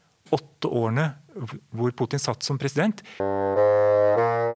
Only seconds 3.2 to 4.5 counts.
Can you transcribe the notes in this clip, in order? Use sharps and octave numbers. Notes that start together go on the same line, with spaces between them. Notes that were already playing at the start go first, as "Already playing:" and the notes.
Already playing: G2
G#2
A#2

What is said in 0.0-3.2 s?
åtte årene hvor Putin satt som president,